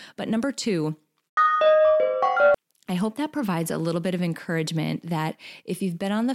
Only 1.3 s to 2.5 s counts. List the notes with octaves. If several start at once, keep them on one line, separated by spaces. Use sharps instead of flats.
D#6 F#6 A#6
D#5
D6
C5
F#5 G5 C#6
D5 F6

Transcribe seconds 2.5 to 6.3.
I hope that provides a little bit of encouragement that if you've been on the